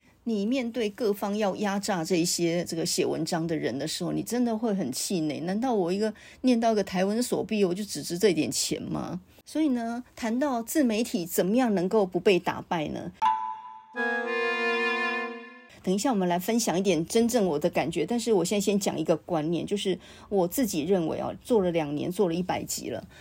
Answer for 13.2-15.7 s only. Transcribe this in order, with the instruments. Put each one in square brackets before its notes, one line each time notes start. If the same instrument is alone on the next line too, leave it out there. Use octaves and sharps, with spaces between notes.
[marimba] A5 B5
[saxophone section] A#3 B3 [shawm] G#5
[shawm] F4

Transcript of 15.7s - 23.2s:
等一下我们来分享一点真正我的感觉。但是我现在先讲一个观念，就是我自己认为啊，做了两年，做了一百集了，